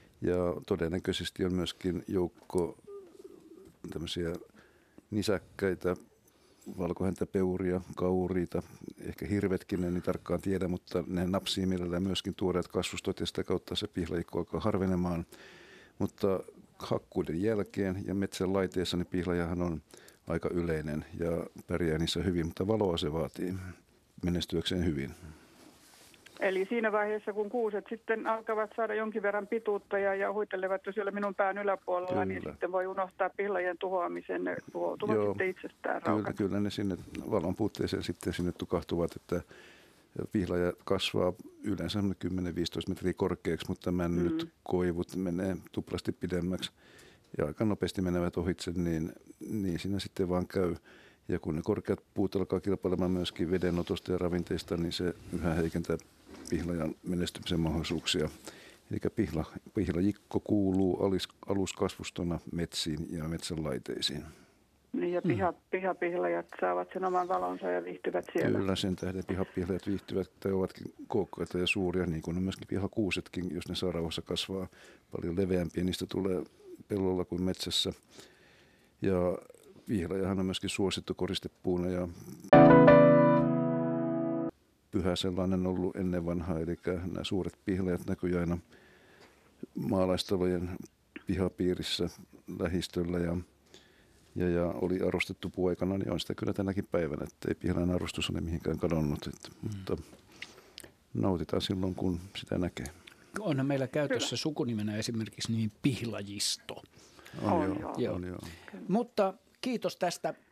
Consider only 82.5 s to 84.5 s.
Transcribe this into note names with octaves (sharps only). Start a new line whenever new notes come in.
C#3 E3 B3 E4 D5 F#5
B4
B4 D5